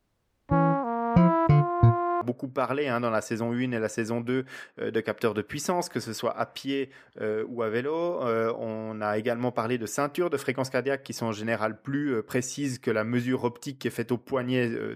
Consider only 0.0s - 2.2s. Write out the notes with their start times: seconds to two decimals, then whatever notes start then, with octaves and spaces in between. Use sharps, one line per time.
0.51 E3 C#4
0.84 A#3
1.16 F3 E4
1.49 D3 F4
1.83 A#2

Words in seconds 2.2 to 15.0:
beaucoup parlé hein, dans la saison 1 et la saison 2 de capteurs de puissance, que ce soit à pied euh, ou à vélo. Euh, on a également parlé de ceintures de fréquence cardiaque qui sont en général plus euh, précises que la mesure optique qui est faite au poignet